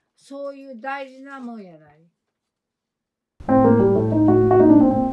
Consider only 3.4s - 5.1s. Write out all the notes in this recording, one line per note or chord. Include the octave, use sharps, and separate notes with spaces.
A2 C4
A2 A#3
A2 G3
A2 A3
A2 D#4
A2 F#4
A2
F#4
A#2 D#4
D4
A#2
C4
A#2 C4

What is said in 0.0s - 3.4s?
そういう大事なもんやない？